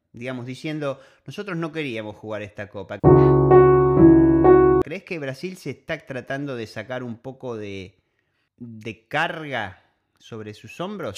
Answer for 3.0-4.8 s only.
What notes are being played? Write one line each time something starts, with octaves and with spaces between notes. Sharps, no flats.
C#2 C#3 E3 F#4
F#4
C#2 C#3 E3 E4
F#4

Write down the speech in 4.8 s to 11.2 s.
¿Crees que Brasil se está tratando de sacar un poco de, de carga sobre sus hombros?